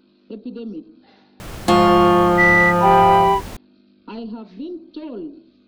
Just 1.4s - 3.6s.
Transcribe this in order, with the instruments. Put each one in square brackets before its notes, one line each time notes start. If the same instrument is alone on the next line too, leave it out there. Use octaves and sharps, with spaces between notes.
[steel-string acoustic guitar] G#2 F4 [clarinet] F3 [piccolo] C#6
[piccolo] B6
[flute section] G4 E5 G5 [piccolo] B5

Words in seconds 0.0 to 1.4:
epidemic,